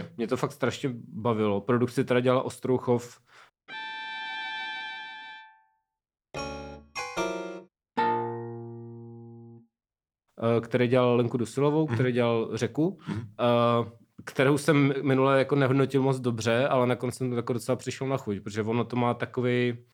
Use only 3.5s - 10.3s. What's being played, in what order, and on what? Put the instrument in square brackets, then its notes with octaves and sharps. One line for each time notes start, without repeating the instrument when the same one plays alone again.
[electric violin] G5 A5
[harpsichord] D2 C#4 C#6
B4 G5 G#5 C6 C#6
F3 F#3 E4 A#4 D6
[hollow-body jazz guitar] A#2 A#4 A5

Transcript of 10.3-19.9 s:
eh, který dělal Lenku Dusilovou, Mhm. který dělal Řeku, eh, kterou jsem minule jako nehodnotil moc dobře, ale nakonec jsem to jako docela přišel na chuť, protože ono to má takový,